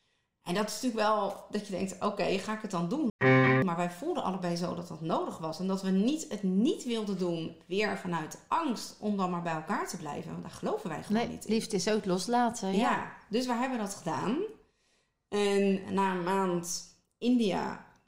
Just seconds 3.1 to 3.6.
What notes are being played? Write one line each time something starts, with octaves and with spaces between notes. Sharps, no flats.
C3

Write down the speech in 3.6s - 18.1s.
Maar wij voelden allebei zo dat dat nodig was. En dat we niet, het niet wilden doen, weer vanuit angst, om dan maar bij elkaar te blijven. Want daar geloven wij gewoon Nee, niet in. liefde is ook loslaten. Ja. Ja. dus we hebben dat gedaan. En na een maand India,